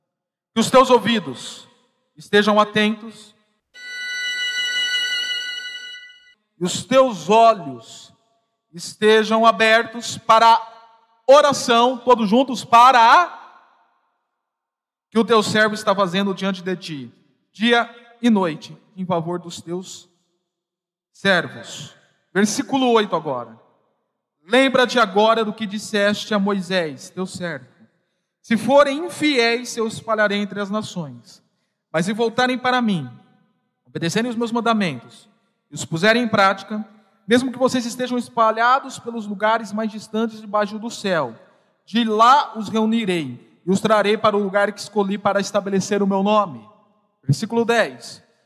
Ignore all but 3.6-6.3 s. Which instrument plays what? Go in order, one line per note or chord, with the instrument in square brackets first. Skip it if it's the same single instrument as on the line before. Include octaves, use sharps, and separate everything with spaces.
[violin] F#6 B6